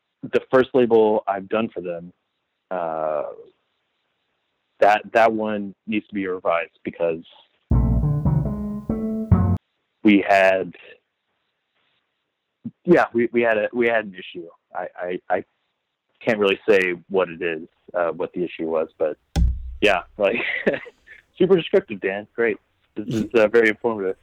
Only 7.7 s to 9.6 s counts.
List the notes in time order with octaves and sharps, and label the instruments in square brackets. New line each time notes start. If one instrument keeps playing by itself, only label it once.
[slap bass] A#1 C3 A3
D3
C2 D#3 F#3
G#3
A3
F#2 F3 A3 B3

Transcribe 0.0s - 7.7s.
the first label I've done for them, uh, that that one needs to be revised because